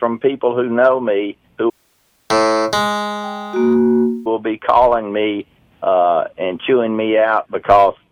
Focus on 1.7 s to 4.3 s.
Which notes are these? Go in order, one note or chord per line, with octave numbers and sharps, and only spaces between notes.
A2
G#3
G5
A#3 F#4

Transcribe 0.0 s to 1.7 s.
from people who know me who